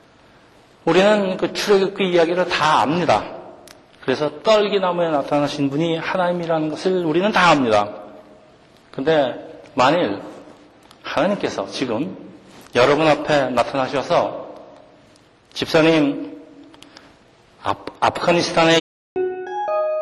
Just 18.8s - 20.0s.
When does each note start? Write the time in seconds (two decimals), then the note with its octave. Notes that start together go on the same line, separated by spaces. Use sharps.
19.16 F#4
19.47 G#5
19.68 D#5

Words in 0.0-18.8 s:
우리는 그 출애굽기 이야기를 다 압니다. 그래서 떨기나무에 나타나신 분이 하나님이라는 것을 우리는 다 압니다. 근데 만일 하나님께서 지금 여러분 앞에 나타나셔서 집사님 아프가니스탄에